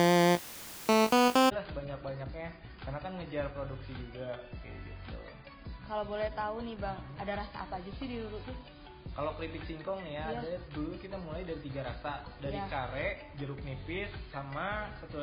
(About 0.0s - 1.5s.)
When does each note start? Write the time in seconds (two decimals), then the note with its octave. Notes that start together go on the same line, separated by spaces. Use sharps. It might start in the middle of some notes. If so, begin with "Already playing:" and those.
Already playing: F3
0.89 A3
1.12 B3
1.35 C4